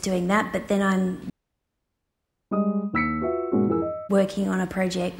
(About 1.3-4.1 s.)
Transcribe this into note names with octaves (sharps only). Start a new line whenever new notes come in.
G3 G#3 D#5 D#6
D#2 E6 B6 C#7
F4 F#4 B4 E5
G#2 B2 G#3 A#3 C#4 F#4
F2 E3 G#4 A#4 E6
D#5